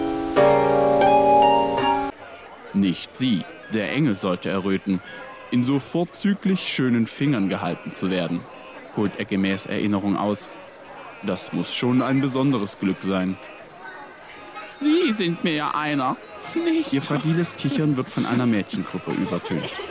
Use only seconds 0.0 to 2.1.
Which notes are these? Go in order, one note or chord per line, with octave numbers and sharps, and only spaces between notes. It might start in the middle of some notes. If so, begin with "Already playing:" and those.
Already playing: C#3 E3 G5
C#3 G3 A#3 C#4
G5
G#5
A#5
C3 G3 C#4 A#5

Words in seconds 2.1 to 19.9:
Nicht sie, der Engel sollte erröten, in so vorzüglich schönen Fingern gehalten zu werden, holt er gemäß Erinnerung aus. Das muss schon ein besonderes Glück sein. Sie sind mir ja einer, nicht? Ihr fragiles Kichern wird von einer Mädchengruppe übertönt